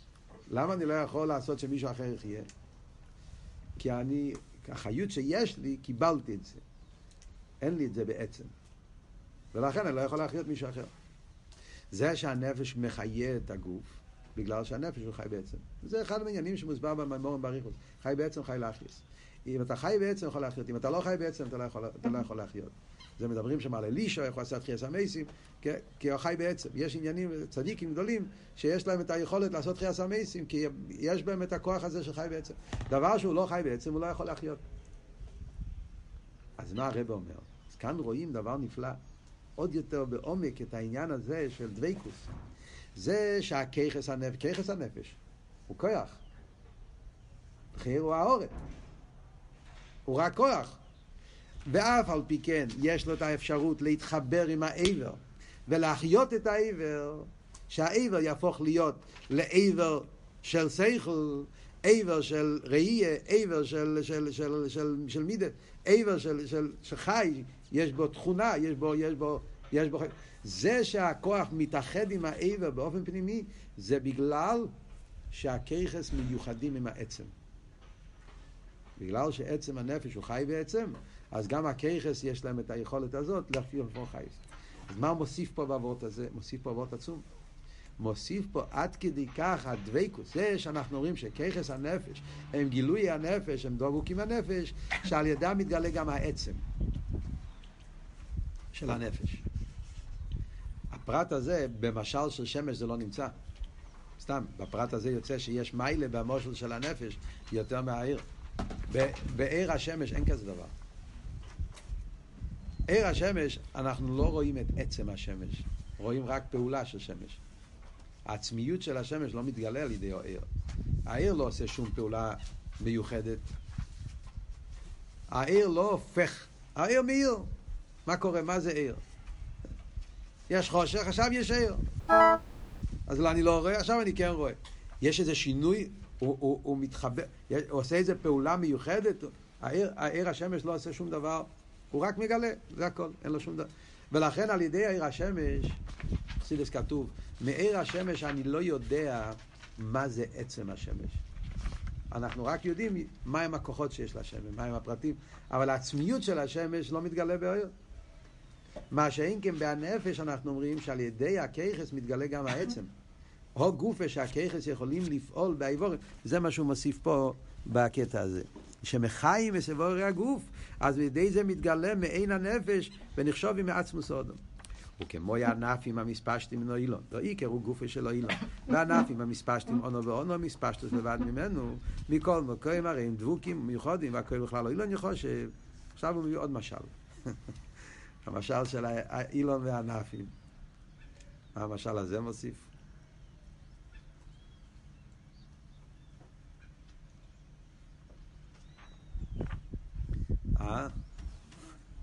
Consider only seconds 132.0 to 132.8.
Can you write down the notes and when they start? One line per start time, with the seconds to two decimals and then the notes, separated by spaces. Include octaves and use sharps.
132.09 A3 E4 G#5
132.20 B5